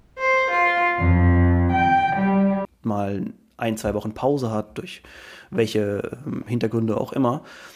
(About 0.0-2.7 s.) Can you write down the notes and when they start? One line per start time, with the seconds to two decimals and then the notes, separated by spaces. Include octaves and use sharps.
0.19 C5
0.50 F4
0.99 F2
1.72 G5
2.16 G3